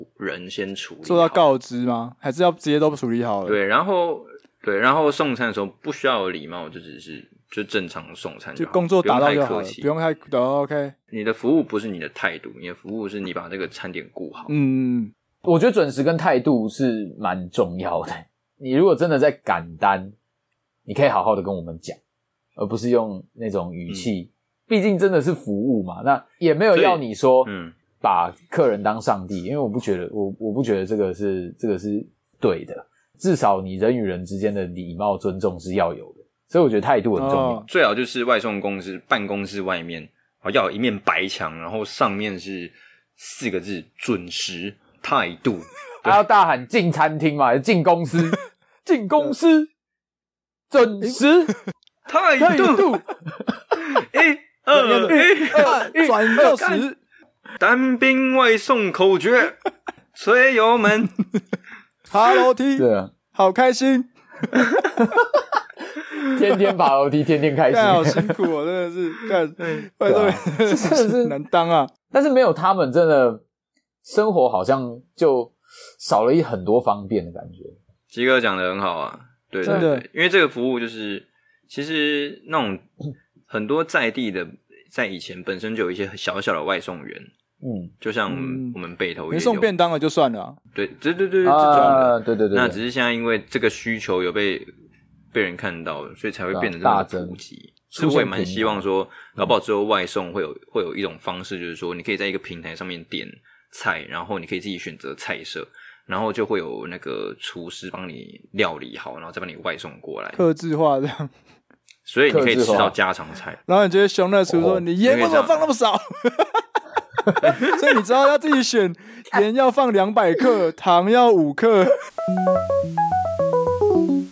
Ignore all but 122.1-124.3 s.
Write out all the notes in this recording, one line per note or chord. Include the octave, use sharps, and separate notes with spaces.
E5
F#3
F#5
C#5
F#2 E5
C#5
E3
G#5
F#2 F#5
E5
E3 C#5
B4
F#2 B4
G#4
F#4
F#3 E4
C#4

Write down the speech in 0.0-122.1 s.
人先处理。做到告知吗？还是要直接都处理好了？对，然后对，然后送餐的时候不需要有礼貌，就只是就正常送餐就，就工作达到就好了，不用太客气。OK，你的服务不是你的态度，你的服务是你把这个餐点顾好。嗯。我觉得准时跟态度是蛮重要的。你如果真的在赶单，你可以好好的跟我们讲，而不是用那种语气。毕、嗯、竟真的是服务嘛，那也没有要你说，嗯，把客人当上帝。因为我不觉得，我我不觉得这个是这个是对的。至少你人与人之间的礼貌尊重是要有的。所以我觉得态度很重要。哦、最好就是外送公司办公室外面要有一面白墙，然后上面是四个字“准时”。态度，还要大喊进餐厅嘛？进公司，进公司，准时，态度，一二一二转到十，单兵外送口诀，吹油门，爬楼梯，对啊，好开心，天天爬楼梯，天天开心，好辛苦哦，真的是干，外送员真的是难当啊，但是没有他们真的。生活好像就少了一很多方便的感觉。吉哥讲的很好啊，对对对，因为这个服务就是其实那种很多在地的，在以前本身就有一些小小的外送员，嗯，就像我们北投也有，没送便当了就算了，对对对对，这种的，对对对，那只是现在因为这个需求有被被人看到，所以才会变得这么普及。是会蛮希望说，搞不好之后外送会有会有一种方式，就是说你可以在一个平台上面点。菜，然后你可以自己选择菜色，然后就会有那个厨师帮你料理好，然后再帮你外送过来，客制化这样，所以你可以吃到家常菜。然后你觉得熊那厨说：“你盐为什么放那么少？”所以你知道要自己选，盐要放两百克，糖要五克，